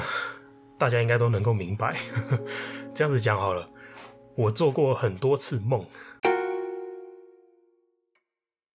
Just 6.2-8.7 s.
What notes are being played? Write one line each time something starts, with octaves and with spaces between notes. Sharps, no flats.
F4 F#4 A#4 G5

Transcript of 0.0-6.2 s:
大家应该都能够明白。这样子讲好了。我做过很多次梦，